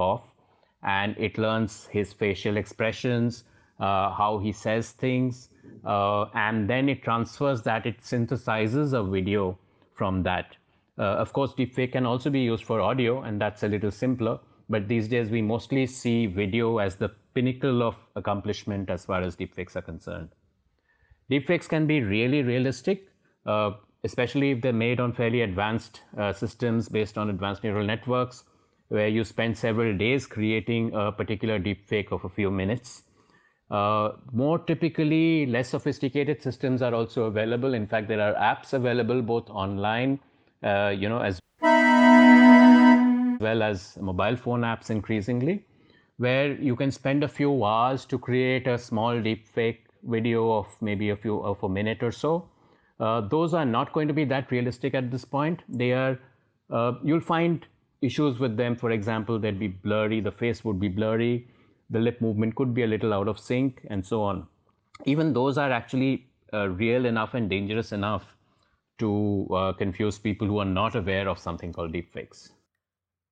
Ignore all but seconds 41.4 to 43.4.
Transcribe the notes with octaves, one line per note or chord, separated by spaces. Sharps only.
B3 D#4 E5 B5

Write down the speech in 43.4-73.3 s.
well as mobile phone apps increasingly, where you can spend a few hours to create a small deepfake video of maybe a few of a minute or so those are not going to be that realistic at this point. They are uh, you'll find issues with them. For example, they'd be blurry, the face would be blurry, the lip movement could be a little out of sync, and so on. Even those are actually uh, real enough and dangerous enough to uh, confuse people who are not aware of something called deepfakes.